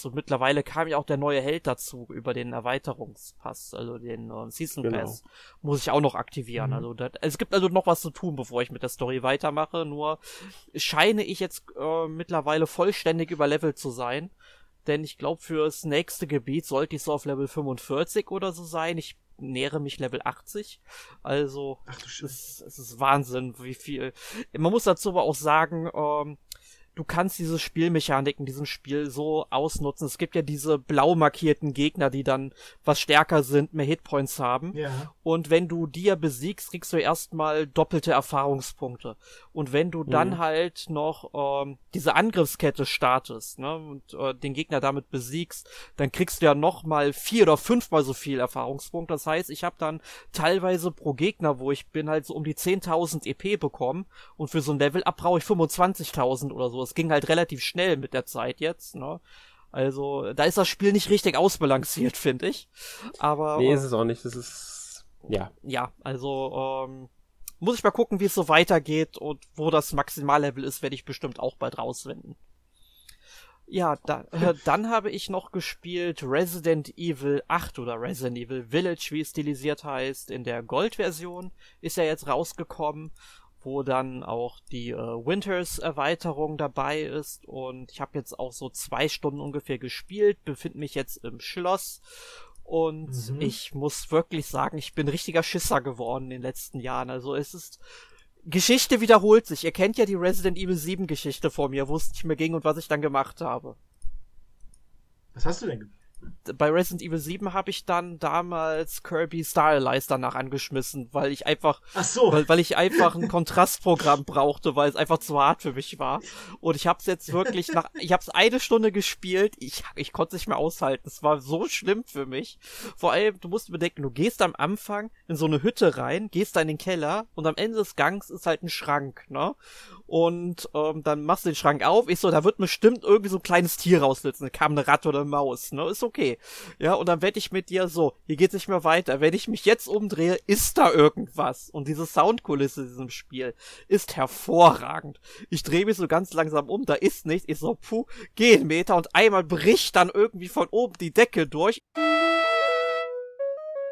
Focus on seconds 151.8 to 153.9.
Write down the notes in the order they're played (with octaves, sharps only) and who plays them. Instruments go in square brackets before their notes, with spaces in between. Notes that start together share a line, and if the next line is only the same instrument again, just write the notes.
[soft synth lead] D#4 [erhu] E5
[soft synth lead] E4
A#4
C#5
B4
C#5
D#5
C#5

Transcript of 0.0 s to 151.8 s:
Und mittlerweile kam ja auch der neue Held dazu über den Erweiterungspass, also den äh, Season genau. Pass. Muss ich auch noch aktivieren. Mhm. Also das, es gibt also noch was zu tun, bevor ich mit der Story weitermache. Nur scheine ich jetzt äh, mittlerweile vollständig überlevelt zu sein denn ich glaube, fürs nächste Gebiet sollte ich so auf Level 45 oder so sein. Ich nähere mich Level 80. Also, es, es ist Wahnsinn, wie viel. Man muss dazu aber auch sagen, ähm, du kannst diese Spielmechanik in diesem Spiel so ausnutzen. Es gibt ja diese blau markierten Gegner, die dann was stärker sind, mehr Hitpoints haben. Ja. Und wenn du die ja besiegst, kriegst du erstmal doppelte Erfahrungspunkte. Und wenn du dann mhm. halt noch ähm, diese Angriffskette startest, ne, und äh, den Gegner damit besiegst, dann kriegst du ja noch mal vier oder fünfmal so viel Erfahrungspunkte. Das heißt, ich habe dann teilweise pro Gegner, wo ich bin, halt so um die 10.000 EP bekommen. Und für so ein Level up brauche ich 25.000 oder so es ging halt relativ schnell mit der Zeit jetzt, ne? Also, da ist das Spiel nicht richtig ausbalanciert, finde ich. Aber. Nee, ist es auch nicht. Das ist. Ja. Ja, also, ähm, muss ich mal gucken, wie es so weitergeht und wo das Maximallevel ist, werde ich bestimmt auch bald rausfinden. Ja, da, äh, dann habe ich noch gespielt Resident Evil 8 oder Resident Evil Village, wie es stilisiert heißt, in der Gold-Version. Ist ja jetzt rausgekommen wo dann auch die äh, Winters-Erweiterung dabei ist. Und ich habe jetzt auch so zwei Stunden ungefähr gespielt, befinde mich jetzt im Schloss. Und mhm. ich muss wirklich sagen, ich bin richtiger Schisser geworden in den letzten Jahren. Also es ist. Geschichte wiederholt sich. Ihr kennt ja die Resident Evil 7 Geschichte vor mir, wo es nicht mehr ging und was ich dann gemacht habe. Was hast du denn gemacht? Bei Resident Evil 7 habe ich dann damals Kirby Stylize danach angeschmissen, weil ich einfach, Ach so. weil, weil ich einfach ein Kontrastprogramm brauchte, weil es einfach zu hart für mich war. Und ich habe es jetzt wirklich nach, ich habe es eine Stunde gespielt, ich, ich konnte es nicht mehr aushalten. Es war so schlimm für mich. Vor allem, du musst bedenken, du gehst am Anfang in so eine Hütte rein, gehst da in den Keller und am Ende des Gangs ist halt ein Schrank, ne? Und ähm, dann machst du den Schrank auf, ich so, da wird bestimmt irgendwie so ein kleines Tier raussitzen, kam eine Ratte oder eine Maus, ne? Ist okay. Ja, und dann werde ich mit dir so, hier geht's nicht mehr weiter. Wenn ich mich jetzt umdrehe, ist da irgendwas. Und diese Soundkulisse in diesem Spiel ist hervorragend. Ich drehe mich so ganz langsam um, da ist nichts. Ich so, puh, geh einen Meter und einmal bricht dann irgendwie von oben die Decke durch.